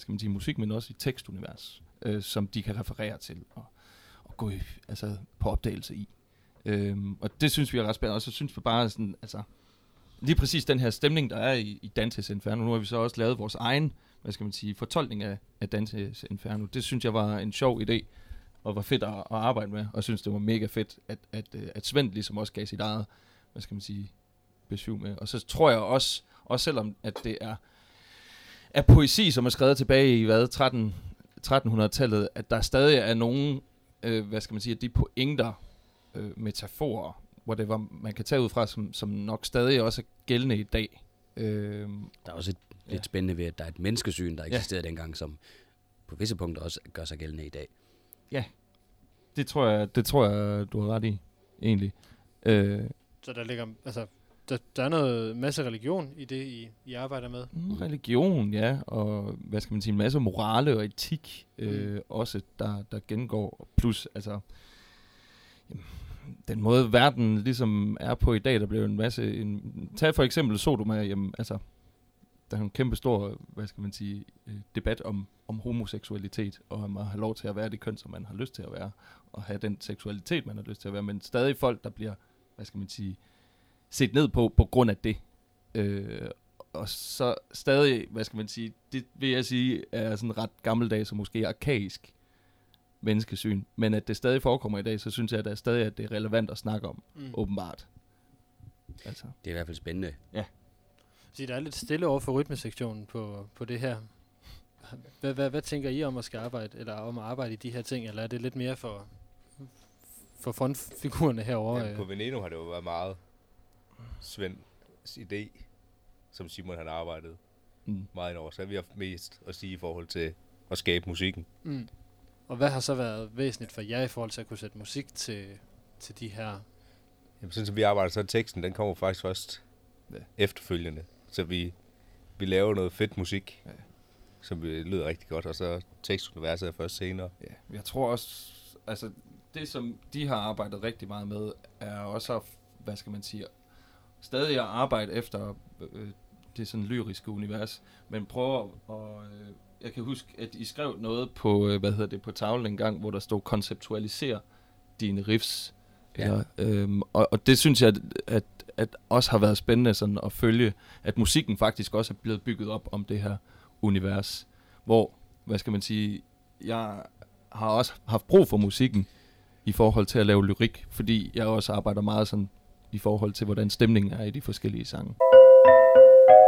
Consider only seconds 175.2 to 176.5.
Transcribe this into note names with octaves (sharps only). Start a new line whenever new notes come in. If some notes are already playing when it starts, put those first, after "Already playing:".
Already playing: C5 E5 B5
C5
E5 B5
C5
D#5 F#5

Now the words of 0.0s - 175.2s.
skal man sige, musik, men også i tekstunivers, øh, som de kan referere til og, og gå i, altså, på opdagelse i. Øh, og det synes vi er ret spændende, og så synes vi bare sådan, altså, lige præcis den her stemning, der er i, i Dantes Inferno. Nu har vi så også lavet vores egen, hvad skal man sige, fortolkning af, af Dantes Inferno. Det synes jeg var en sjov idé, og var fedt at, at arbejde med, og synes, det var mega fedt, at, at, øh, at Svend ligesom også gav sit eget, hvad skal man sige, besøg med. Og så tror jeg også, også selvom at det er, er poesi, som er skrevet tilbage i, hvad, 13, 1300-tallet, at der stadig er nogen, øh, hvad skal man sige, at de pointer, øh, metaforer, hvor det var, man kan tage ud fra, som, som nok stadig også er gældende i dag. Øh, Der er også et, lidt Ja. spændende ved, at der er et menneskesyn, der Ja. eksisterede dengang, som på visse punkter også gør sig gældende i dag. det, tror jeg, det tror jeg, du har ret i, egentlig. Øh, Så der ligger, altså, der, der er noget masse religion i det, I, I arbejder med. Mm, religion, ja, og hvad skal man sige, en masse morale og etik øh, også, der, der gengår. Plus, altså, jamen, den måde verden ligesom er på i dag, der bliver en masse... En, tag for eksempel Sodoma, jamen, altså, der er en kæmpe stor, hvad skal man sige, øh, debat om, om homoseksualitet, og om at have lov til at være det køn, som man har lyst til at være, og have den seksualitet, man har lyst til at være, men stadig folk, der bliver, hvad skal man sige, set ned på, på grund af det. Øh, og så stadig, hvad skal man sige, det vil jeg sige, er sådan ret gammeldags og måske arkaisk menneskesyn. Men at det stadig forekommer i dag, så synes jeg, at det er stadig at det er relevant at snakke om, Mm. åbenbart. Altså. Det er i hvert fald spændende. Så der er lidt stille over for rytmesektionen på, på det her. Hvad, hvad, hvad tænker I om at skal arbejde, eller om at arbejde i de her ting, eller er det lidt mere for, for frontfigurerne herovre? Ja, på øh? Veneno har det jo været meget Svends idé, som Simon han arbejdet Mm. meget ind over. Så har vi haft mest at sige i forhold til at skabe musikken. Mm. Og hvad har så været væsentligt for jer i forhold til at kunne sætte musik til, til de her? Jamen, sådan som vi arbejder, så er teksten, den kommer faktisk først Ja. efterfølgende. Så vi, vi laver noget fedt musik, Ja. som lyder rigtig godt, og så tekstuniverset er først senere. Ja, jeg tror også, altså det som de har arbejdet rigtig meget med, er også, at, hvad skal man sige, stadig at arbejde efter øh, det sådan lyriske univers, men prøve at, øh, jeg kan huske, at I skrev noget på, øh, hvad hedder det, på tavlen en gang, hvor der stod konceptualiser dine riffs. Ja. Eller, øhm, og, og det synes jeg, at, at, at også har været spændende sådan at følge, at musikken faktisk også er blevet bygget op om det her univers, hvor, hvad skal man sige, jeg har også haft brug for musikken i forhold til at lave lyrik, fordi jeg også arbejder meget sådan i forhold til, hvordan stemningen er i de forskellige sange.